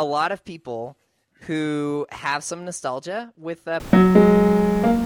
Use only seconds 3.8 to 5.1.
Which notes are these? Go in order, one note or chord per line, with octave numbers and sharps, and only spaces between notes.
F#3
G#3
A#3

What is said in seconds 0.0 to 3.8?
lot of people who have some nostalgia with uh,